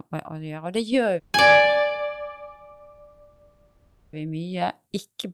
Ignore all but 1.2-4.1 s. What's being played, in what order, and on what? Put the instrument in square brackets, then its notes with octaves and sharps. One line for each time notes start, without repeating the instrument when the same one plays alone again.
[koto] D5 G#5